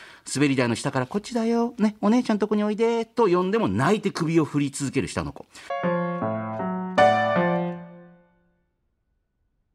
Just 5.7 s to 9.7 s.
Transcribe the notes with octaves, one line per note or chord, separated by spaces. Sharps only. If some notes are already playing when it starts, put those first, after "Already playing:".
Already playing: C#5 F5
F3
A2
F#3
A2 D5 F#5
F3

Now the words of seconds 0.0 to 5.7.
滑り台の下からこっちだよ、ね、お姉ちゃんとこにおいで、と呼んでも泣いて首を振り続ける下の子。